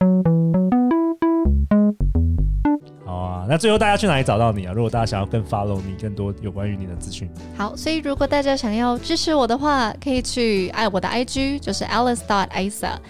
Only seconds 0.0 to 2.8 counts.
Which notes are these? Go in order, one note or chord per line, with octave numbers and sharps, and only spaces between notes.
F#3
E3
F#3
B3
E4
E4
C#2
G#3
F#1
E2
G1
D4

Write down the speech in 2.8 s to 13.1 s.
好啊，那最后大家去哪里找到你啊？如果大家想要更 follow 你更多有关于你的资讯，好，所以如果大家想要支持我的话，可以去爱我的 IG，就是 Alice dot Isa，